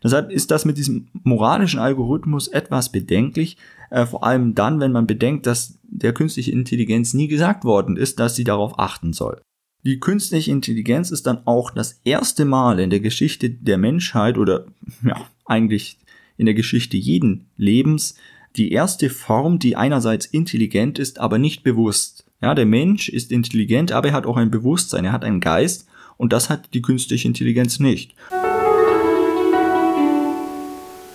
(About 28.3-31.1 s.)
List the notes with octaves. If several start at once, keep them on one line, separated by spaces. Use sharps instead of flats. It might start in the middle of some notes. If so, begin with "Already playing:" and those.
Already playing: F#4
A4
A4
G#4
F#4
E4 A4
E4
F#4
E4
F#4
E4 F#4
E4
D4